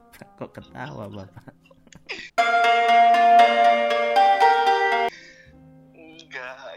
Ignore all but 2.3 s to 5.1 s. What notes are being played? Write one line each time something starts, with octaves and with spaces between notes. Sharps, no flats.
A#3 F5
A#3
A#3
F4
A#3 D5
A#3
A#3
G4
G4 A#4
G4
A#3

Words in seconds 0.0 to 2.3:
Pak, kok ketawa Bapak?